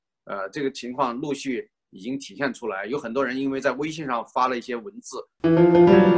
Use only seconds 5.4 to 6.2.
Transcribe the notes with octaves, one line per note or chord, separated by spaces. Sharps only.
E3
F3
F3
G3
F#3